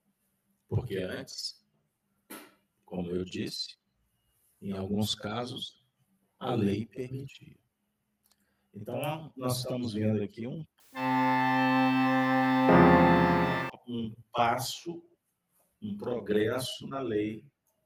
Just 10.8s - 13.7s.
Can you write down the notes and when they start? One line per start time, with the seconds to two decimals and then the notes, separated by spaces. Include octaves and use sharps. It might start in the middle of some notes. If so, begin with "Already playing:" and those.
10.96 C3 C4 C5 A5
12.69 E2 C#3 F3 G#3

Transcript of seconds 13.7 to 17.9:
um passo, um progresso na lei